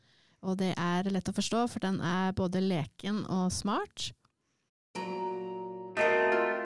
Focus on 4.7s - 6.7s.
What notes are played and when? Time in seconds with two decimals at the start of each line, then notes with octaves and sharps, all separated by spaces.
4.95 A#2 F#3 A#5
5.97 A3 C4 F#4 A#4 D#5 F5
6.32 F4